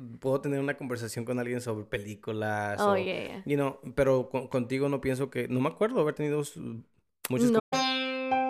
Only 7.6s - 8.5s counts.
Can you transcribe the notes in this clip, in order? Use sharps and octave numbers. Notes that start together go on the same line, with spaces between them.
C4 G5
G5